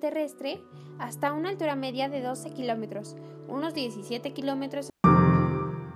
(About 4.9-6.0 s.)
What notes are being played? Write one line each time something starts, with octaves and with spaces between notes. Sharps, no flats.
F2 C3 D#3 D6